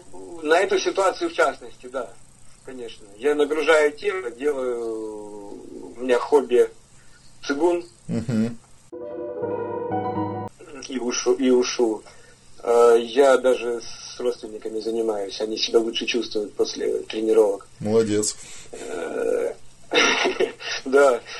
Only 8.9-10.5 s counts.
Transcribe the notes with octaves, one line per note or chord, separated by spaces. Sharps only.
F4 B4
D5
B4
F4 D5
B4
G#4
G#2 A#4
B4
A#4
F4
B4
G#2 F#5
B5
G#2 A#5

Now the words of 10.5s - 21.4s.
и ушу. И ушу. Э, я даже с родственниками занимаюсь, они себя лучше чувствуют после тренировок. Молодец. Да.